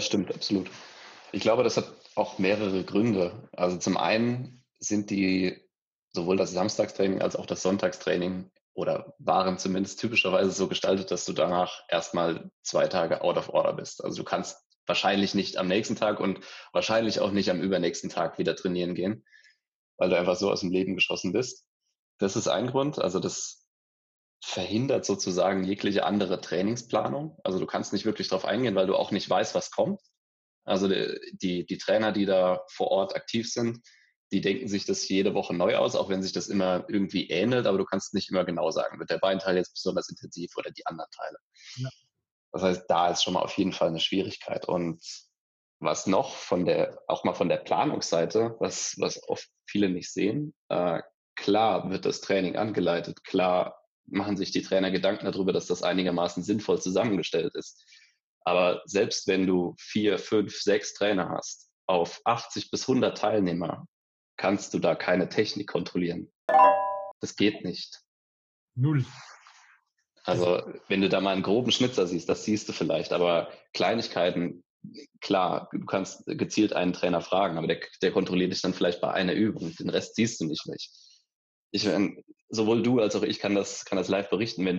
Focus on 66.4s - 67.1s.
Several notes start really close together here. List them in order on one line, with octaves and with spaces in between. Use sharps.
D#5 G5 B5 D5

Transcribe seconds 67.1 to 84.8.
Das geht nicht. Null. Also, wenn du da mal einen groben Schnitzer siehst, das siehst du vielleicht, aber Kleinigkeiten, klar, du kannst gezielt einen Trainer fragen, aber der, der kontrolliert dich dann vielleicht bei einer Übung. Den Rest siehst du nicht nicht. Ich, sowohl du als auch ich kann das, kann das live berichten. Wenn